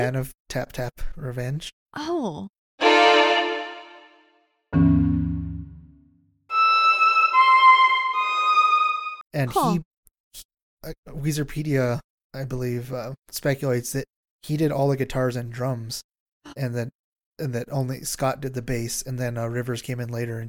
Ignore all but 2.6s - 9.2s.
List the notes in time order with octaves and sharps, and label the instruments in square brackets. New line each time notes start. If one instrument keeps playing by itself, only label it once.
[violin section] D#4 F4 A4 D5
[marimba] D2 G2 D3 E3 B3 C#4
[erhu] E6
C6
D#6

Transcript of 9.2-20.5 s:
and Huh. he, uh, Weezerpedia, I believe, uh, speculates that he did all the guitars and drums, and then and that only Scott did the bass, and then uh, Rivers came in later and